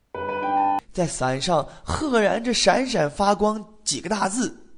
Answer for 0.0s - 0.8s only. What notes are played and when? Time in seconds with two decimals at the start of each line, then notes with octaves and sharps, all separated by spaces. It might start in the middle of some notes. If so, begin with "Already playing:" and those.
0.14 G1 B4
0.29 B4
0.42 D4 G5
0.57 A5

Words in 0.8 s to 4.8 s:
在伞上赫然着闪闪发光几个大字